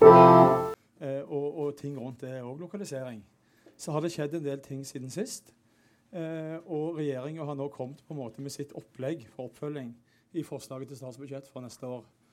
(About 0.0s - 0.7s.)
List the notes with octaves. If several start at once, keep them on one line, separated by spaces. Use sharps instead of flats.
C3 F3 C4 E4 G4 A4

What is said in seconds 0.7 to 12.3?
og, og, ting rundt det, òg, lokalisering. Så har det skjedd en del ting siden sist. Eh, og regjeringa har nå kommet på en måte med sitt opplegg for oppfølging i forslaget til statsbudsjett for neste år.